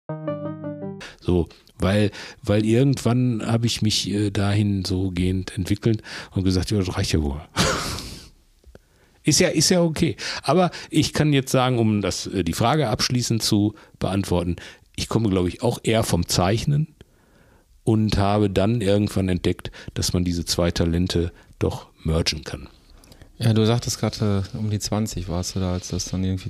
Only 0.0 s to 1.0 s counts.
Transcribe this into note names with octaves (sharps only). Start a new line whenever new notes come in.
D#3 D#4
G#2 D#3 G3 D4 D5
D#4 D#5
D4 D5
G3 G4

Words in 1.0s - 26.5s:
So, weil, weil irgendwann habe ich mich äh, dahin so gehend entwickelt und gesagt, ja, das reicht ja wohl. Ist ja, ist ja okay. Aber ich kann jetzt sagen, um das, äh, die Frage abschließend zu beantworten, ich komme, glaube ich, auch eher vom Zeichnen und habe dann irgendwann entdeckt, dass man diese zwei Talente doch mergen kann. Ja, du sagtest gerade, äh, um die 20 warst du da, als das dann irgendwie